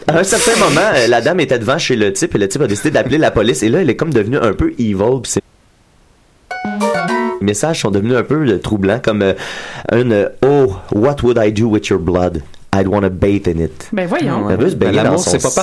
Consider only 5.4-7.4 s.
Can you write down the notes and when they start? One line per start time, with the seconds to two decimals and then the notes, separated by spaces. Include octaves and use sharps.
6.51 F#5
6.65 G#3
6.81 A#4 D5 D6
6.94 F3 F#4 F5 F#5
7.08 A3 A#3 F#4 A#5 B5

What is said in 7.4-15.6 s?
messages sont devenus un peu troublants comme euh, un euh, Oh, what would I do with your blood? I'd want to bathe in it. Ben voyons. Elle veut se Ben, baigner dans L'amour, son c'est pas sang.